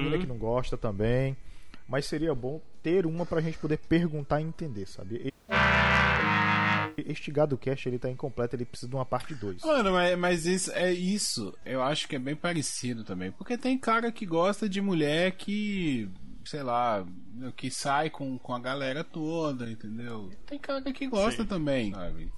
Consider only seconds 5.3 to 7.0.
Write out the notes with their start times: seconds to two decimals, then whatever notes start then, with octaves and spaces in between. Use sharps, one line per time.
5.50 D2 C3 E3 G3 A3
6.17 G#2 D#3 F#3 G#3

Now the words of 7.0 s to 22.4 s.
Este gado cast ele tá incompleto, ele precisa de uma parte 2. Mano, mas, mas isso, é isso. Eu acho que é bem parecido também. Porque tem cara que gosta de mulher que, sei lá, que sai com, com a galera toda, entendeu? Tem cara que gosta Sim. também, sabe?